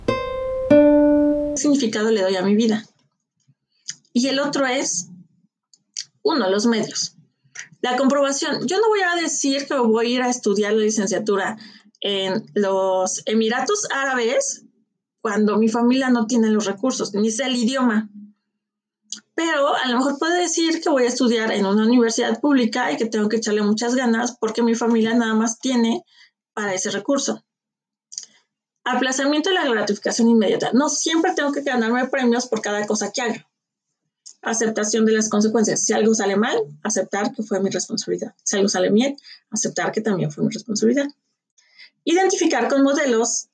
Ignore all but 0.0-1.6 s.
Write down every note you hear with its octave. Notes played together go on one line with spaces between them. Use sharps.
C5
D4